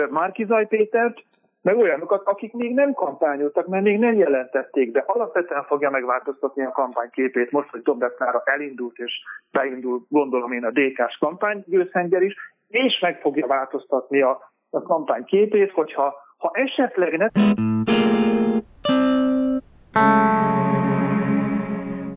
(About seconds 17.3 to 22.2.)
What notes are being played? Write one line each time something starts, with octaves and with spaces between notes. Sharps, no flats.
G3 G#3 B3 E4
A2
A3 A#3 F4 G4 G#4 A#4
C4 D5
C#3 F#3 G#3 A3